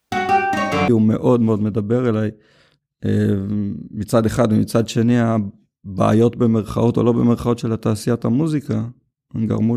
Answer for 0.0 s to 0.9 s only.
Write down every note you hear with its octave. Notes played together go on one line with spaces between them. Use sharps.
F#4
G4
D#4 C#5
F#2 D3 F3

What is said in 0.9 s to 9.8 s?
הוא מאוד מאוד מדבר אליי. Uh, מצד אחד, ומצד שני, הבעיות במרכאות או לא במרכאות של התעשיית המוזיקה, גרמו